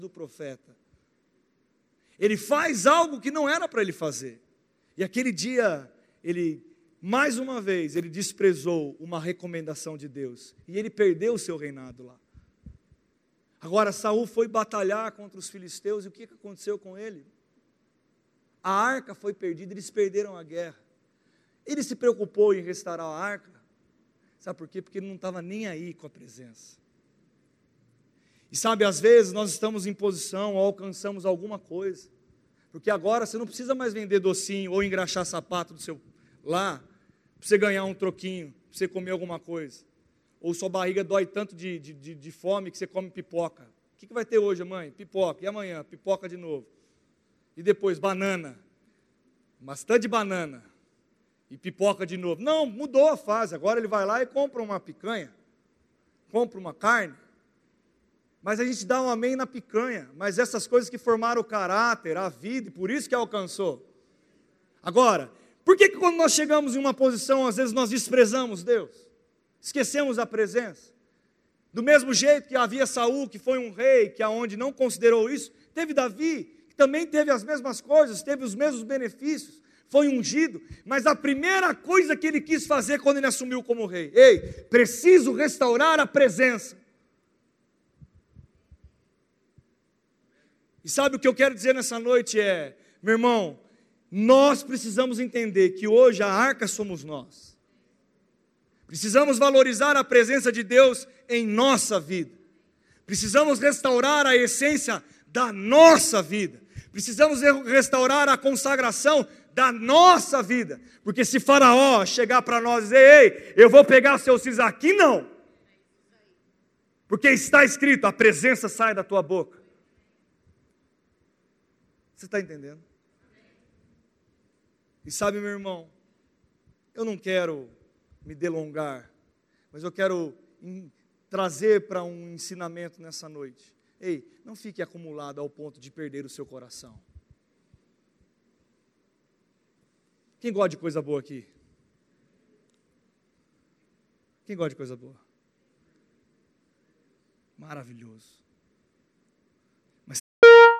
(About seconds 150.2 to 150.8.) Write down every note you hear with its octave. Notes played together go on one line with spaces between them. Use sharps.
A#4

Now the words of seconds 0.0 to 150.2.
do profeta. Ele faz algo que não era para ele fazer. E aquele dia, ele, mais uma vez, ele desprezou uma recomendação de Deus. E ele perdeu o seu reinado lá. Agora, Saul foi batalhar contra os filisteus, e o que aconteceu com ele? A arca foi perdida, eles perderam a guerra. Ele se preocupou em restaurar a arca, Sabe por quê? Porque ele não estava nem aí com a presença. E sabe, às vezes nós estamos em posição ou alcançamos alguma coisa. Porque agora você não precisa mais vender docinho ou engraxar sapato do seu lá para você ganhar um troquinho, para você comer alguma coisa. Ou sua barriga dói tanto de, de, de, de fome que você come pipoca. O que, que vai ter hoje, mãe? Pipoca. E amanhã? Pipoca de novo. E depois, banana. Bastante banana e pipoca de novo. Não, mudou a fase. Agora ele vai lá e compra uma picanha, compra uma carne. Mas a gente dá um amém na picanha. Mas essas coisas que formaram o caráter, a vida, e por isso que alcançou. Agora, por que, que quando nós chegamos em uma posição, às vezes nós desprezamos Deus? Esquecemos a presença. Do mesmo jeito que havia Saul, que foi um rei, que aonde não considerou isso, teve Davi, que também teve as mesmas coisas, teve os mesmos benefícios, foi ungido, mas a primeira coisa que ele quis fazer quando ele assumiu como rei, ei, preciso restaurar a presença. E sabe o que eu quero dizer nessa noite é, meu irmão, nós precisamos entender que hoje a arca somos nós. Precisamos valorizar a presença de Deus em nossa vida. Precisamos restaurar a essência da nossa vida. Precisamos restaurar a consagração da nossa vida. Porque se Faraó chegar para nós e dizer, ei, eu vou pegar seu cis aqui, não. Porque está escrito, a presença sai da tua boca. Você está entendendo? E sabe, meu irmão, eu não quero me delongar, mas eu quero trazer para um ensinamento nessa noite. Ei, não fique acumulado ao ponto de perder o seu coração. Quem gosta de coisa boa aqui? Quem gosta de coisa boa? Maravilhoso. Mas